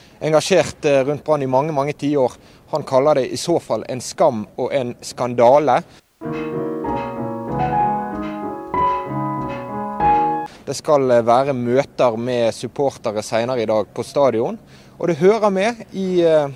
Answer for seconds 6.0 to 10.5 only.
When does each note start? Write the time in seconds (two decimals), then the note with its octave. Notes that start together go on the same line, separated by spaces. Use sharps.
6.21 D#3 A#3 E4
6.52 D#3 F#3 A#3 E4
6.84 B2 A#3 C#4 G#4 A#5
7.16 A#2 A#3 C#4 E4
7.47 C#3 E3 G#3 B3 G#5
7.59 F#5
7.73 G#5
7.79 G#3 B3 F#4
8.10 G#3 D#4 G#4
8.42 F#3 C#4 E4 G#4
8.74 F#3 C#4 G#4 B5
9.06 C#3 G#3 D#4
9.37 B2 F#3 C#4
9.69 G#3 C#4 G#4
10.00 D#3 F#3 A#3 G#5